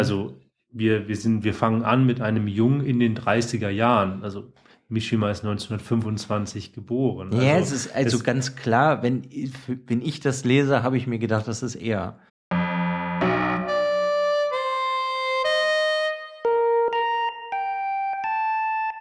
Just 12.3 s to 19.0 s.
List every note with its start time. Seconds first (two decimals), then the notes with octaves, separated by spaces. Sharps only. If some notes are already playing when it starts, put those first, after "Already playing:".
12.51 F2
13.21 B1 F#3
13.68 D5
14.52 C5
15.45 D#5
16.45 A#4
16.93 A#5
17.52 G5
18.24 A5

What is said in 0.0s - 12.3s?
Also wir wir sind wir fangen an mit einem Jungen in den 30er Jahren. Also Mishima ist 1925 geboren. Also, ja, es ist also es, ganz klar, wenn, wenn ich das lese, habe ich mir gedacht, das ist er.